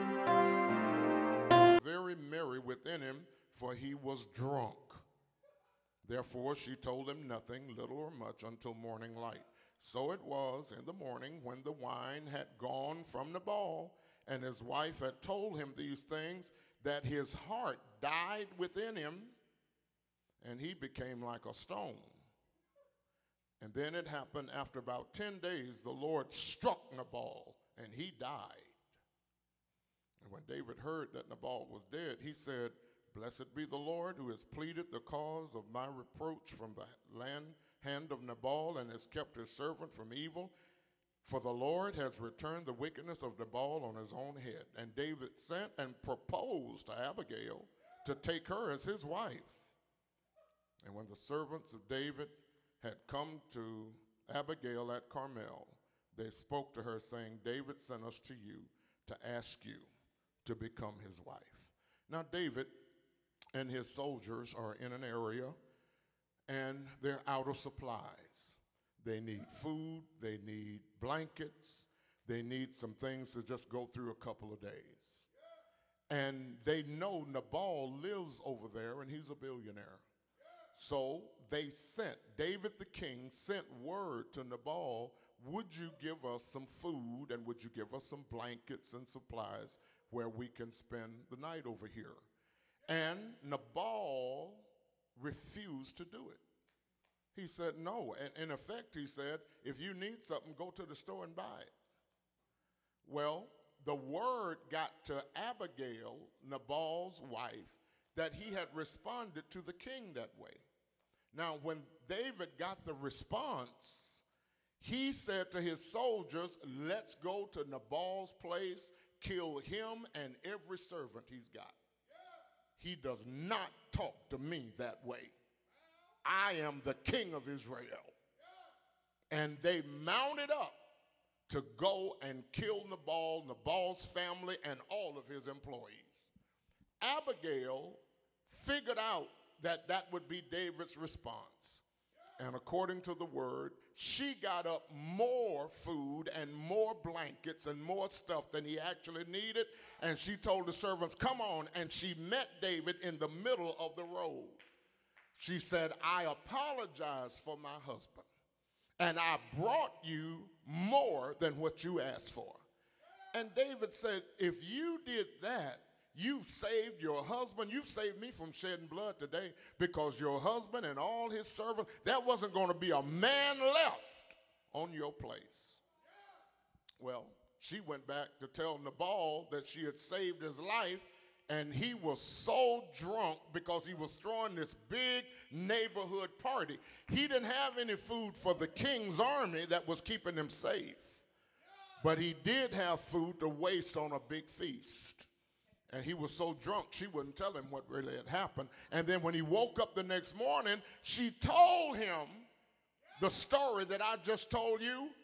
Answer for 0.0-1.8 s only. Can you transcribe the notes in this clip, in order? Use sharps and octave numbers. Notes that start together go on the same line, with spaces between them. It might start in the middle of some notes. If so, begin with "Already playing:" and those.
Already playing: G3 C4 G4
F4
A#2 A3 D#4 G4 C5
F4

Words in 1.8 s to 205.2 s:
very merry within him for he was drunk. Therefore she told him nothing, little or much, until morning light. So it was in the morning when the wine had gone from Nabal, and his wife had told him these things, that his heart died within him, and he became like a stone. And then it happened after about 10 days, the Lord struck Nabal, and he died. And when David heard that Nabal was dead, he said, Blessed be the Lord who has pleaded the cause of my reproach from the land, hand of Nabal and has kept his servant from evil. For the Lord has returned the wickedness of Nabal on his own head. And David sent and proposed to Abigail to take her as his wife. And when the servants of David had come to Abigail at Carmel, they spoke to her, saying, David sent us to you to ask you to become his wife. Now, David and his soldiers are in an area and they're out of supplies. They need food, they need blankets, they need some things to just go through a couple of days. And they know Nabal lives over there and he's a billionaire. So they sent, David the king sent word to Nabal, Would you give us some food and would you give us some blankets and supplies where we can spend the night over here? And Nabal refused to do it. He said no. And in effect, he said, if you need something, go to the store and buy it. Well, the word got to Abigail, Nabal's wife, that he had responded to the king that way. Now, when David got the response, he said to his soldiers, Let's go to Nabal's place, kill him and every servant he's got. He does not talk to me that way. I am the king of Israel. And they mounted up to go and kill Nabal, Nabal's family, and all of his employees. Abigail figured out that that would be David's response. And according to the word, she got up more food and more blankets and more stuff than he actually needed. And she told the servants, Come on. And she met David in the middle of the road. She said, I apologize for my husband, and I brought you more than what you asked for. And David said, If you did that, You've saved your husband. You've saved me from shedding blood today because your husband and all his servants, there wasn't going to be a man left on your place. Well, she went back to tell Nabal that she had saved his life, and he was so drunk because he was throwing this big neighborhood party. He didn't have any food for the king's army that was keeping him safe, but he did have food to waste on a big feast. And he was so drunk, she wouldn't tell him what really had happened. And then when he woke up the next morning, she told him the story that I just told you,